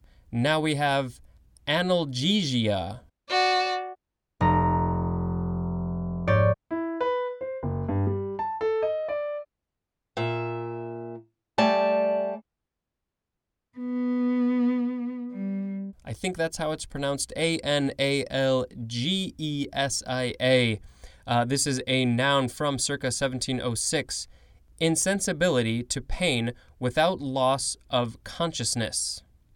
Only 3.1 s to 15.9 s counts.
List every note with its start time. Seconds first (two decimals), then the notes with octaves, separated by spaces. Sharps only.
3.30 F#4 D5
4.41 F1 A#5
6.28 G#2 C#5 D5 G6
6.71 E4
7.01 B4
7.41 C5
7.63 F#1
7.89 G2
8.07 G3
8.39 A5
8.61 A4
8.82 D#5
9.08 D5
10.17 A#2 E5
11.58 G3 A3 D5 G#5 A5
13.78 B3
15.32 G3